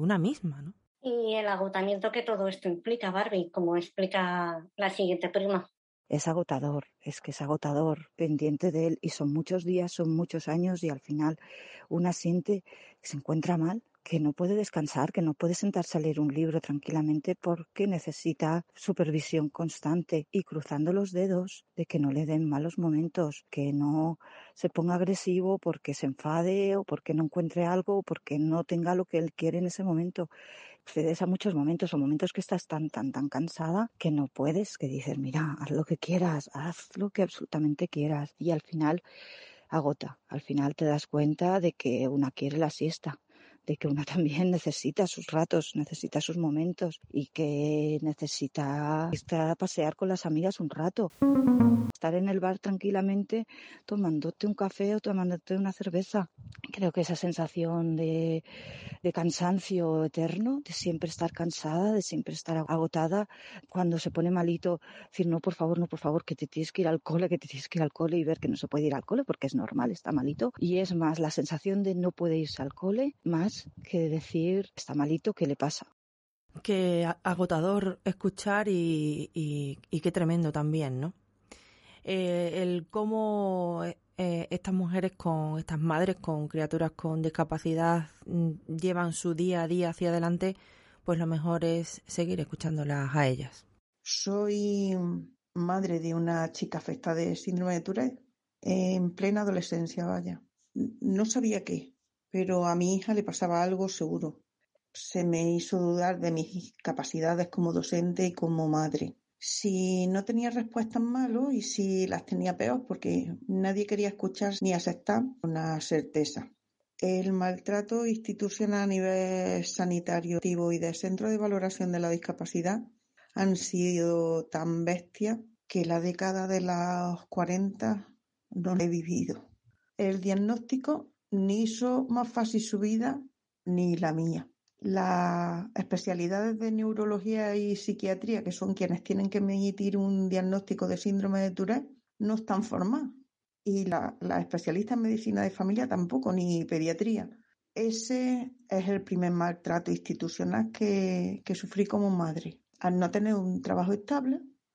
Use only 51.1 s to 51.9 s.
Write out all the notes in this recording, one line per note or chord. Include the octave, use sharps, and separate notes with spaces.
C#4
C4
B3
A2 A#3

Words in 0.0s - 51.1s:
una misma, ¿no? Y el agotamiento que todo esto implica, Barbie, como explica la siguiente prima es agotador, es que es agotador, pendiente de él y son muchos días, son muchos años y al final una siente se encuentra mal que no puede descansar, que no puede sentarse a leer un libro tranquilamente porque necesita supervisión constante y cruzando los dedos de que no le den malos momentos, que no se ponga agresivo porque se enfade o porque no encuentre algo o porque no tenga lo que él quiere en ese momento. Accedes a muchos momentos o momentos que estás tan, tan, tan cansada que no puedes, que dices, mira, haz lo que quieras, haz lo que absolutamente quieras. Y al final agota. Al final te das cuenta de que una quiere la siesta de que una también necesita sus ratos, necesita sus momentos y que necesita estar a pasear con las amigas un rato,